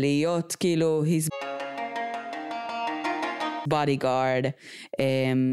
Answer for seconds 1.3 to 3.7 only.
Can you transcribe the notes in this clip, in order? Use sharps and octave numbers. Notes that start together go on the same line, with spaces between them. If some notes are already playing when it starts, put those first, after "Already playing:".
Already playing: G#4 C#5
C#3
C#3
A#3
A#3
C#3
D#3
A#3
A#3
D#3
D#3 F4 A#4
A#3 C#4 F4
A#3 D#4